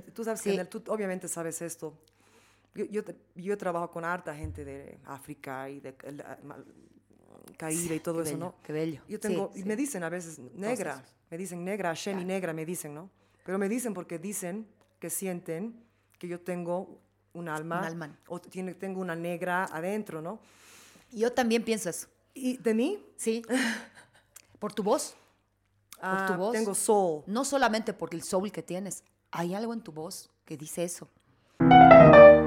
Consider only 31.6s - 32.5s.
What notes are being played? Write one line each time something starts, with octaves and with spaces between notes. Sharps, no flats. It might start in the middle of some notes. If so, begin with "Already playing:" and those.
Already playing: C2 C3 E3
F#5
F5
E5
D#2 D#3 D#5
D5